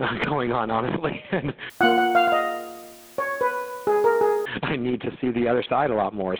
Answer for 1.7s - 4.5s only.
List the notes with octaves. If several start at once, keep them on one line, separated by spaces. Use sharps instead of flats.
A#3 F4 F#5
F#5
F5
F5
D#5
C#5
B4
G#4
A#4
G#4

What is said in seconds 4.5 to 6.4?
I need to see the other side a lot more.